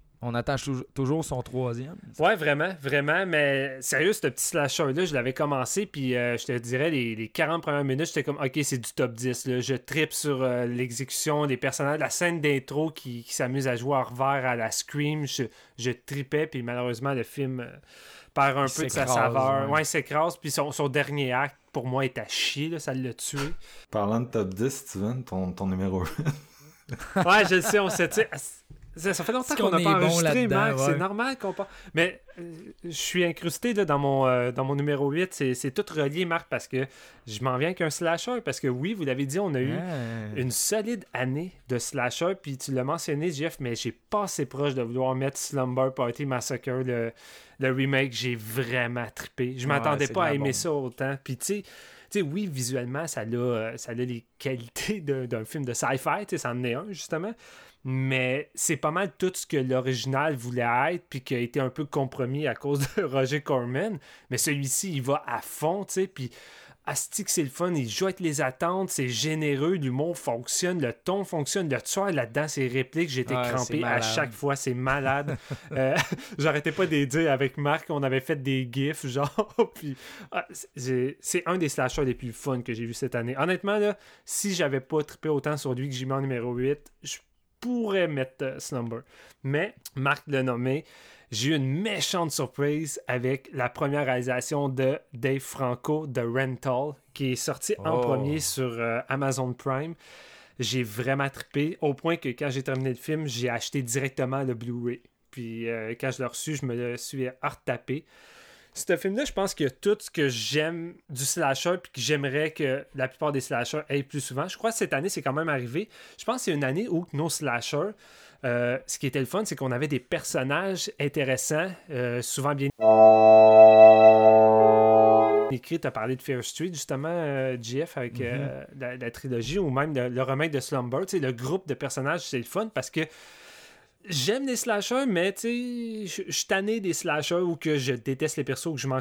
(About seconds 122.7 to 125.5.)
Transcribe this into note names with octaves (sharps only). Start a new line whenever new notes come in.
A2 E5
G#4